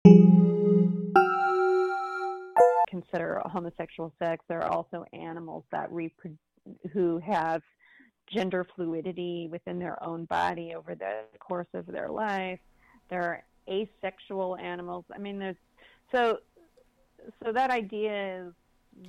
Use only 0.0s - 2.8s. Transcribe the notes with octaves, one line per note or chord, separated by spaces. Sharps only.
F3 G3 G#4
F#4 G5 E6 F6
B4 F5 A5